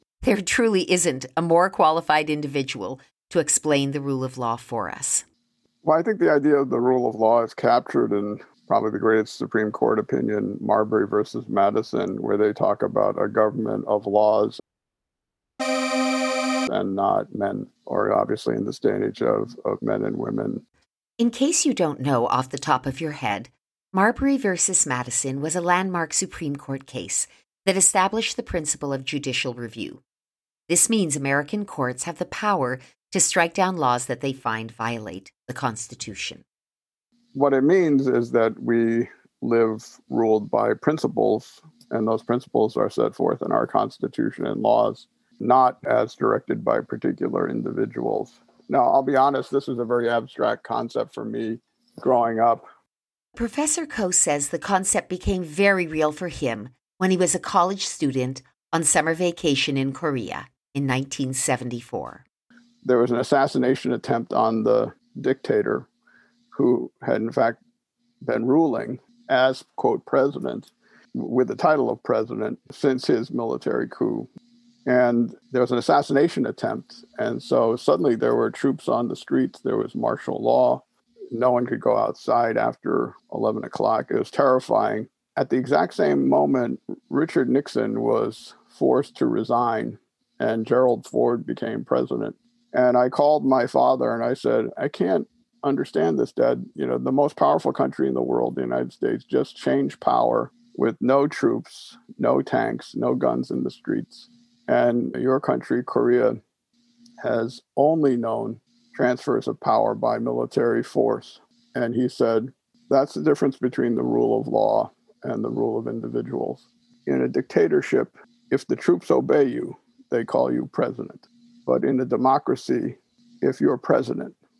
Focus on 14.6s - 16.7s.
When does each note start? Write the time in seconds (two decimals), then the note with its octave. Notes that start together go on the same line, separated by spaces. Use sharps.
15.59 C4 D#5 D7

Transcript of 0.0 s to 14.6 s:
There truly isn't a more qualified individual to explain the rule of law for us. Well, I think the idea of the rule of law is captured in probably the greatest Supreme Court opinion, Marbury versus Madison, where they talk about a government of laws